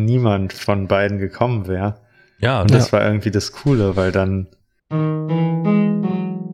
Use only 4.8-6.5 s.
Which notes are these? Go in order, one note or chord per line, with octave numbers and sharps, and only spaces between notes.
D#3
E3
G#3
F#3